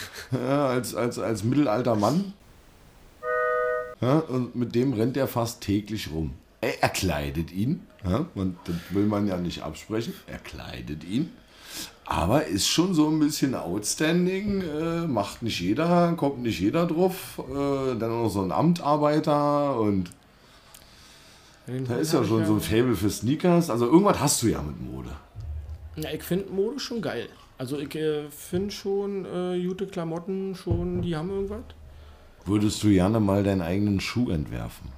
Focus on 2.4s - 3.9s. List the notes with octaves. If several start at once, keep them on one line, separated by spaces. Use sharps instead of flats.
B4 D#5